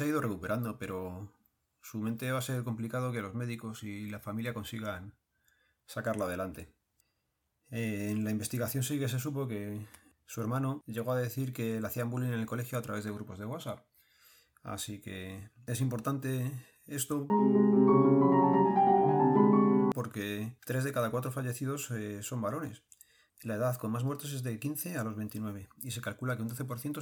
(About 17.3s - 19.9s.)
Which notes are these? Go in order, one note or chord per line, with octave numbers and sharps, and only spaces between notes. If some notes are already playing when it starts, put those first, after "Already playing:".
Already playing: G#3 A#5
C3
G#3
C3
C#3 C#6
C#3
F#3 B5
A#5
F#3
A5
G3 A#5
G3 G#5
G5
G3 F#5
F#5
D3
G#5
C3 A5
G#3 B5
C3 C#6
C3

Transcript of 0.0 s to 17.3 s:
ha ido recuperando, pero su mente va a ser complicado que los médicos y la familia consigan sacarla adelante. Eh, en la investigación sí que se supo que su hermano llegó a decir que le hacían bullying en el colegio a través de grupos de WhatsApp. Así que es importante esto